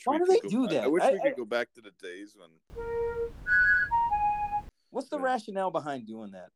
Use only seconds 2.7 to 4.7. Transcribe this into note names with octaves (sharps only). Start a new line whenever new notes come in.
A#4
F#6 G#6
A#5
G#5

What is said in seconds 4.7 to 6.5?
What's the when, rationale behind doing that?